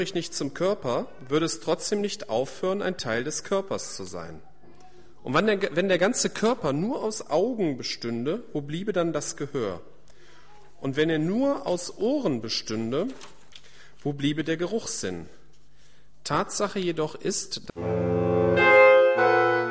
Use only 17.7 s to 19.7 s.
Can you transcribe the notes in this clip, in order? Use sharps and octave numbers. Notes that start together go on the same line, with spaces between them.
F2 A2
F4 G#4 C5
A#2 A4 B4 F#5